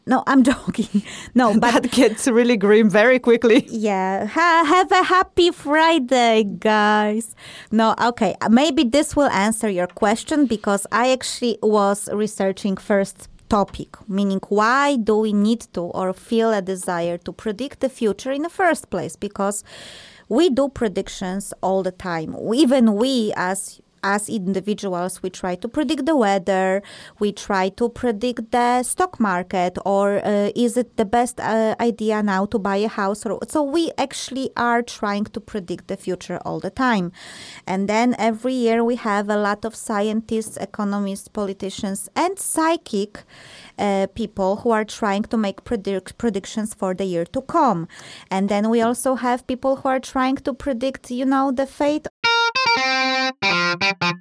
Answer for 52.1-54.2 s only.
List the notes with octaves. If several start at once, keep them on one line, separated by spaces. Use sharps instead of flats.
A#4
C5
A#4
C4
G3
F3
G3
F3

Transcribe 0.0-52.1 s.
No, I'm joking. No, but that gets really grim very quickly. Yeah, ha- have a happy Friday, guys. No, okay, maybe this will answer your question because I actually was researching first topic, meaning why do we need to or feel a desire to predict the future in the first place? Because we do predictions all the time. Even we as as individuals, we try to predict the weather, we try to predict the stock market, or uh, is it the best uh, idea now to buy a house? Or, so we actually are trying to predict the future all the time. And then every year we have a lot of scientists, economists, politicians, and psychic uh, people who are trying to make predict- predictions for the year to come. And then we also have people who are trying to predict, you know, the fate